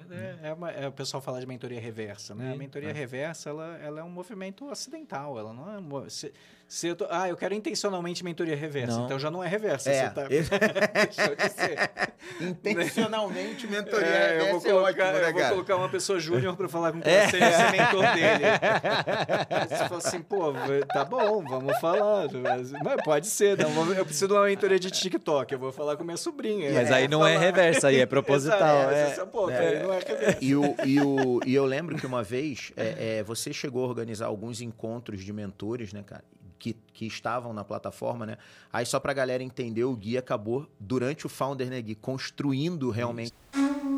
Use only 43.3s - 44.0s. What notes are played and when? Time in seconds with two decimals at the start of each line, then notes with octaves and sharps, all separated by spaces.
43.54 C#4
43.67 D4
43.80 C#4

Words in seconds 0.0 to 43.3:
É, é, é uma- é o pessoal fala de mentoria reversa, né? A mentoria é. reversa, ela, ela é um movimento acidental, ela não é... um Se, se eu tô- ah, eu quero intencionalmente mentoria reversa, Não. então já não é reversa, É, você tá... Deixou de ser. Intencionalmente, mentoria É, eu vou, reversa é colocar, ótimo, né, eu vou colocar uma pessoa júnior pra falar com você e ser mentor dele. Você fala assim, pô, tá bom, vamos falar. Mas, mas pode ser, não, eu preciso de uma mentoria de TikTok, eu vou falar com minha sobrinha. Mas aí não é falar- reversa, aí é proposital. É. essa ponta, aí não é reversa. E, o, e, o, e eu lembro que uma vez é, é, você chegou a organizar alguns encontros de mentores, né, cara? que, que estavam na plataforma, né? Aí só pra galera entender, o Gui acabou, durante o Founder, né, Gui, construindo realmente